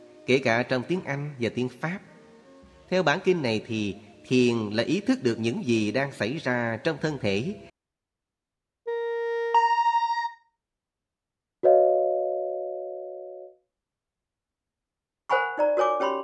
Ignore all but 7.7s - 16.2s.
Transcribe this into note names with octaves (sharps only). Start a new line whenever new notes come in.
A#4
A#5
F#4 B4 C#5 D#5 F5
A#4 C5 F#5 G#5 B5 C#6
D#4 D5 A#5
F#4 A#4 C#5 G#5 D6
C#4 G4 C#5 B5 C6